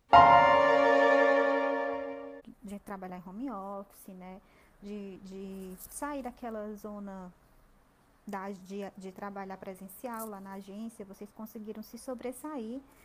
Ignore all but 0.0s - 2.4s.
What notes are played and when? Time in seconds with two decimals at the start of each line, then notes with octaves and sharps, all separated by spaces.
0.13 C#4 A#4 D5 F5 A#5 C6